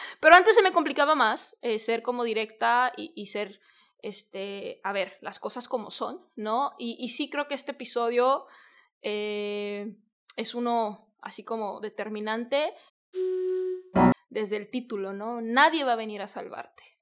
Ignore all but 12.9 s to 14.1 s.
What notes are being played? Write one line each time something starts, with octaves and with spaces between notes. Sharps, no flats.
F#4
B1 F#3 G3 F4